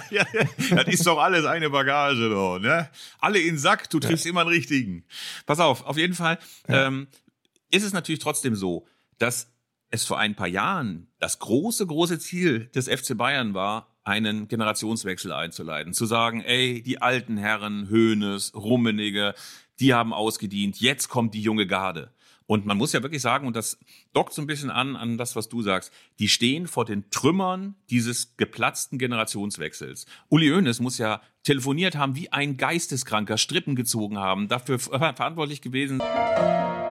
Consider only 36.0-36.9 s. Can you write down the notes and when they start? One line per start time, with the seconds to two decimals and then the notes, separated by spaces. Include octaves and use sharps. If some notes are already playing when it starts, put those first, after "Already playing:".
Already playing: A#3 D5 E5
36.14 A#3 F5
36.27 E5
36.36 F3 C#5 D#5
36.59 A#3